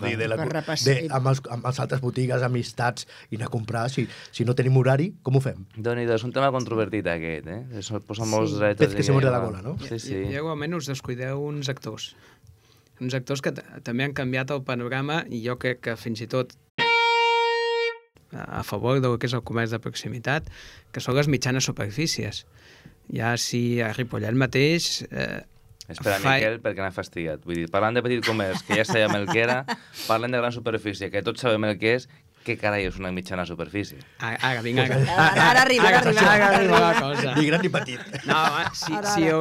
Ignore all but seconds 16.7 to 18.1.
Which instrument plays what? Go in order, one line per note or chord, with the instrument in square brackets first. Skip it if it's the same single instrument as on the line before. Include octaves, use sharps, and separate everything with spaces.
[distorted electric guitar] A#4